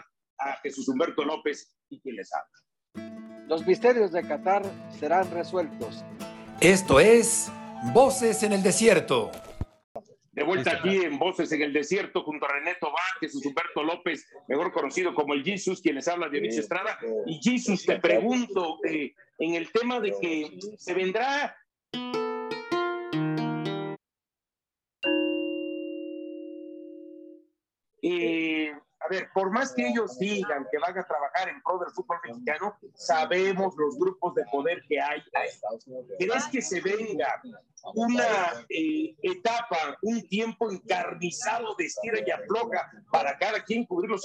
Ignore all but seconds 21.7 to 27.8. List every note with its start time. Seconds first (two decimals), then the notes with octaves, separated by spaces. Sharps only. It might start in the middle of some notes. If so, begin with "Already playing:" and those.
21.94 B3
22.14 A4
22.51 A#4
22.72 F4
23.13 D#3
23.37 A#3
23.65 G3
25.03 D#4 F4 C#5 F7